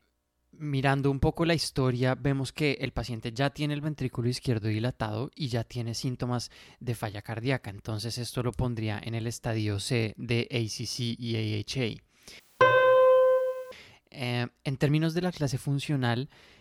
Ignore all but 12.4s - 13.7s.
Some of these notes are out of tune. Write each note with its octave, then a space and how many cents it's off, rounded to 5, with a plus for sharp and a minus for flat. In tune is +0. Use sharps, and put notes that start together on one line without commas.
C5 -25